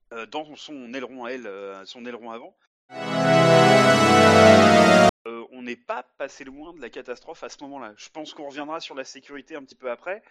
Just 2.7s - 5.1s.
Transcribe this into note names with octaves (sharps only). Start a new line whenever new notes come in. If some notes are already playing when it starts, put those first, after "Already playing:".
C3 E3 G#3 E5 F#5
G2 E3 A3
D#5 F5
A2 F#3 A#3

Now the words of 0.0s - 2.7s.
dans son aileron à elle, son aileron avant.